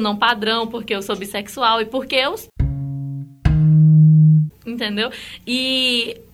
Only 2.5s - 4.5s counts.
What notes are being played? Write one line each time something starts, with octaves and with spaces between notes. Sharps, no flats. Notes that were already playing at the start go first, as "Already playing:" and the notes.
C#3
D#3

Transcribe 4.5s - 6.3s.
entendeu? E